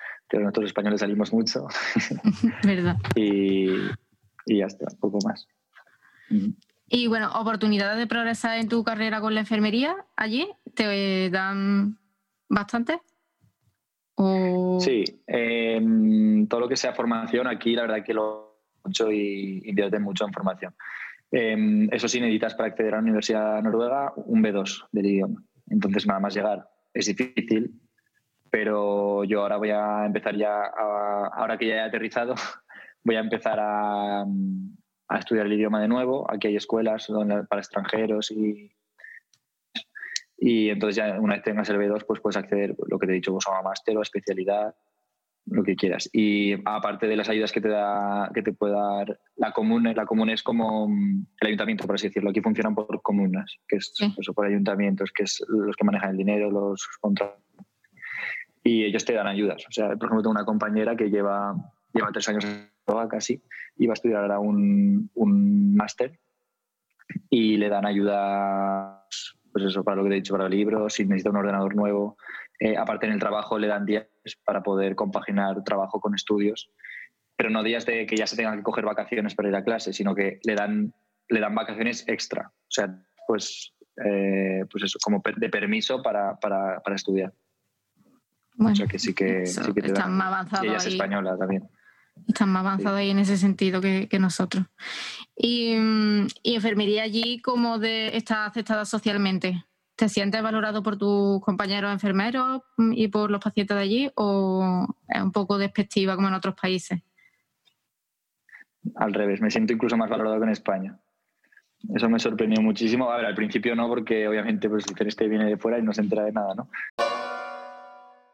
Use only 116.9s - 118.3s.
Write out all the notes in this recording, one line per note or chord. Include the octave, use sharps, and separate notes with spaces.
B3 C#5 D5 F5